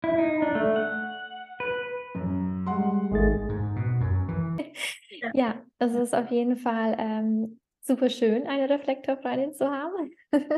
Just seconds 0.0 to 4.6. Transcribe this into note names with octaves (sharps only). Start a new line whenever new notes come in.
E4
D#4
D4
A3
F#5
B4
F#2
G3 G#3 F#5 C6
G#1 D#3 G#3 A3 G#4 A6
G#2
B2
F#2
E3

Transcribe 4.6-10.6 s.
ja. ja, das ist auf jeden Fall ähm, super schön, eine Reflektorfreundin zu haben.